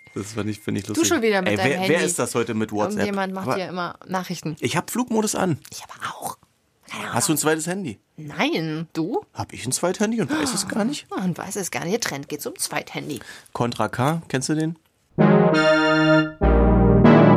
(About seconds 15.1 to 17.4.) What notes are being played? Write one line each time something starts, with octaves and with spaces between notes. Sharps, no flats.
D#3 F3 F#3 G#3
D#3 D#4 F6 A6
A#1 D#3 G3
A#2 D#3 F#3 G#3 D4 E4